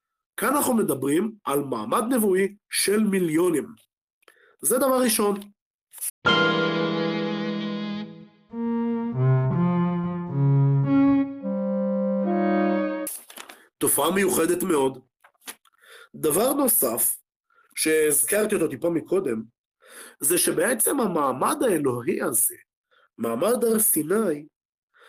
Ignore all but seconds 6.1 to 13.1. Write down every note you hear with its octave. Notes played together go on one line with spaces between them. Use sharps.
G2 E3 G#3 A#3 C6 F6
A#3
C3
F3
C#3
C#4
G3 C5
D#4 F4 C#5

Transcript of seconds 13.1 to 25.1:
תופעה מיוחדת מאוד, דבר נוסף, שהזכרתי אותו טיפה מקודם, זה שבעצם המעמד האלוהי הזה, מעמד הר סיני,